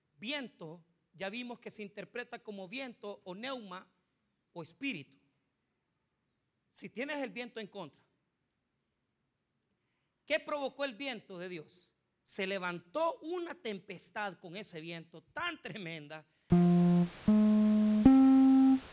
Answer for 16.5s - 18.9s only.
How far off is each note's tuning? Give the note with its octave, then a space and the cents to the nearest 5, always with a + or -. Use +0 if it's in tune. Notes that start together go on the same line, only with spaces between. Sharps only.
F3 +5
G#3 +45
C4 +25